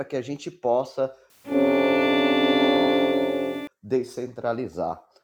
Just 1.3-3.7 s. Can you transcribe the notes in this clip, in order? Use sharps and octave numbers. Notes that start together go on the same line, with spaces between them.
F2 C3 C#4 D4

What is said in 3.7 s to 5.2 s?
descentralizar.